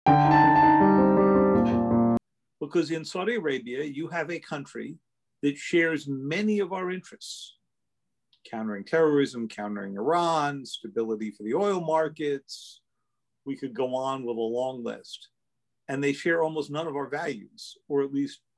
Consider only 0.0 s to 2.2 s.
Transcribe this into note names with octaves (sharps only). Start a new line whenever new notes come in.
D3 G5
D#4
A5
D3
A5
D#4
G3
C4
G3
C4
A#2
A#2
A#2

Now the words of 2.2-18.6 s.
Because in Saudi Arabia, you have a country that shares many of our interests countering terrorism, countering Iran, stability for the oil markets. We could go on with a long list. And they share almost none of our values, or at least